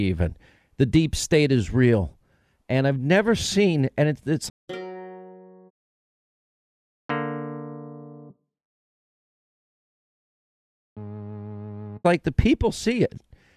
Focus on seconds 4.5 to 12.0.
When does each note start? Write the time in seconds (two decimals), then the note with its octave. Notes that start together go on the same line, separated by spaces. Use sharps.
4.69 F#3 A#4
7.09 D3 A#3
10.97 G#2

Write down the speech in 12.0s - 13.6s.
like the people see it